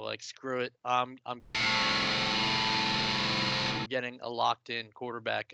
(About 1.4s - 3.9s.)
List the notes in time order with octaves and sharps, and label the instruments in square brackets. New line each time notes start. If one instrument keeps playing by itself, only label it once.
[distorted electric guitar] C2 A2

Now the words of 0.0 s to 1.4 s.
like screw it, I'm I'm